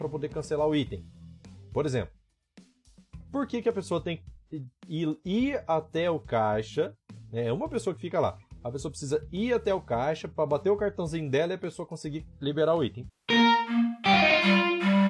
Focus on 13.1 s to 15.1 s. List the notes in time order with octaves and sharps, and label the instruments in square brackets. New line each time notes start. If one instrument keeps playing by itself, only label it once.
[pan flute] A#3 [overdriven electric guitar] A#4
[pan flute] A#3
[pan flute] G3 [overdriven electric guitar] G4
[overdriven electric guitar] F4
D#4
F4
[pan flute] G3
G3